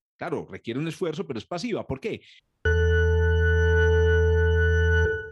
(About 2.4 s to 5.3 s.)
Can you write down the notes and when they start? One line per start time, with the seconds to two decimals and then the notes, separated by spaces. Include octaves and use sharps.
2.65 E2 A4 F#6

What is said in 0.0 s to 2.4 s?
Claro, requiere un esfuerzo, pero es pasiva. ¿Por qué?